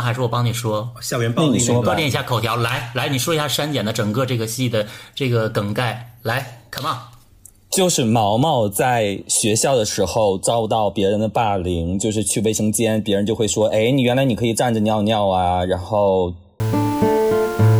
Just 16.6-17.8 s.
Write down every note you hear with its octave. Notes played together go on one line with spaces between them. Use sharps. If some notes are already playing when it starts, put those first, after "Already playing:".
Already playing: A2
D4
A3
F4
A2